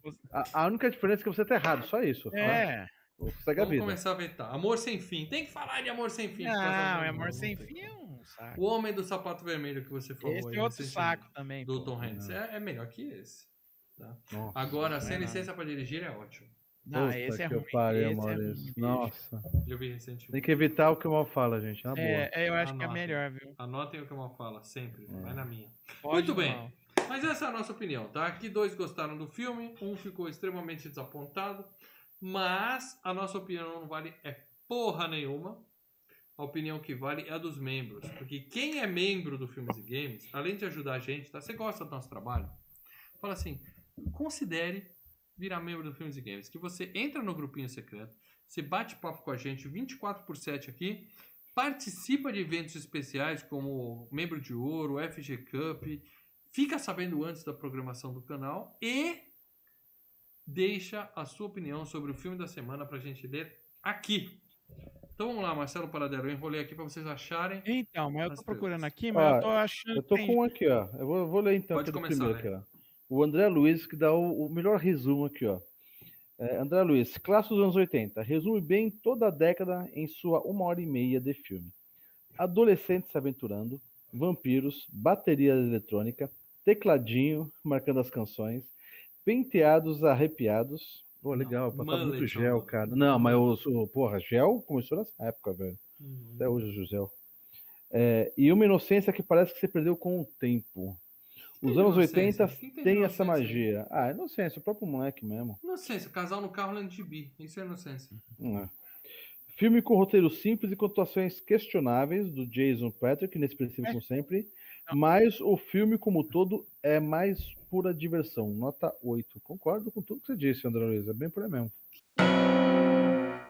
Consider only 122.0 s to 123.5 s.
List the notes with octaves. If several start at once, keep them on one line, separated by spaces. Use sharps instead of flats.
B1 F#3 C4 C#4 E4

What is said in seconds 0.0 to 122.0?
A, a única diferença é que você tá errado, só isso. É. Segue a Vamos vida. começar a vetar. Amor sem fim. Tem que falar de amor sem fim. Não, é amor sem fim é um saco. O Homem do Sapato Vermelho que você falou. Esse aí, é outro recentemente, saco também. Do pô. Tom Hanks. É, é melhor que esse. Nossa, Agora, sem é licença pra dirigir é ótimo. Não, puta esse é que ruim. pariu, esse é Maurício. ruim, Nossa. Eu vi recentemente. Tem que evitar o que o mal fala, gente. Na boa. É, é, eu acho que é Anota. melhor, viu? Anotem o que eu fala, sempre. Vai na minha. Pode, Muito bem. mal. Mas essa é a nossa opinião, tá? Aqui dois gostaram do filme, um ficou extremamente desapontado, mas a nossa opinião não vale é porra nenhuma. A opinião que vale é a dos membros, porque quem é membro do Filmes e Games, além de ajudar a gente, tá? Você gosta do nosso trabalho? Fala assim, considere virar membro do Filmes e Games, que você entra no grupinho secreto, você bate papo com a gente 24 por 7 aqui, participa de eventos especiais como membro de ouro, FG Cup, fica sabendo antes da programação do canal e deixa a sua opinião sobre o filme da semana pra gente ler aqui. Então vamos lá, Marcelo Paradelo, eu enrolei aqui pra vocês acharem. Então, mas eu tô procurando aqui, mas Ó, eu tô achando Eu tô com um aqui, ó. Eu vou, vou ler então Pode começar, primeiro aqui, ó. O André Luiz, que dá o, o melhor resumo aqui, ó. É, André Luiz, clássico dos anos 80. Resume bem toda a década em sua uma hora e meia de filme. Adolescentes se aventurando, vampiros, bateria eletrônica, tecladinho marcando as canções, penteados arrepiados. Pô, legal, Não, passava muito mullet, gel, cara. Não, mas eu sou, porra, gel começou nessa época, velho. Uhum. Até hoje o gel. É, e uma inocência que parece que você perdeu com o tempo. Os anos inocência? 80 Quem tem essa magia. Ah, inocência, o próprio moleque mesmo. Inocência, casal no carro lendo de bi. Isso é inocência. Não é. Filme com roteiro simples e com atuações questionáveis do Jason Patrick, inexpressivo como sempre. Mas o filme, como todo, é mais pura diversão. Nota 8. Concordo com tudo que você disse, André Luiz. É bem por aí mesmo.